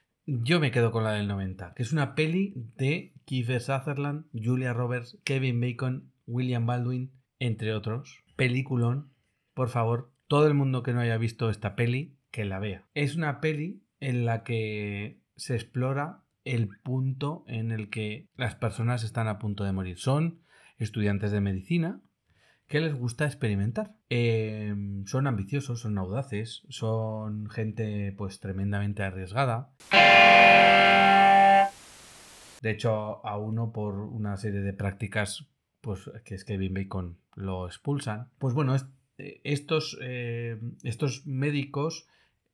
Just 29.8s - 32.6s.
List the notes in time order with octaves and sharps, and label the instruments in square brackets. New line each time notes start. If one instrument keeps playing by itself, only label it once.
[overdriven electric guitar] G3 F4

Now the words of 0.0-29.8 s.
yo me quedo con la del 90, que es una peli de Kiefer Sutherland, Julia Roberts, Kevin Bacon, William Baldwin, entre otros. Peliculón, por favor, todo el mundo que no haya visto esta peli, que la vea. Es una peli en la que se explora el punto en el que las personas están a punto de morir. Son estudiantes de medicina que les gusta experimentar. Eh, son ambiciosos, son audaces, son gente pues tremendamente arriesgada.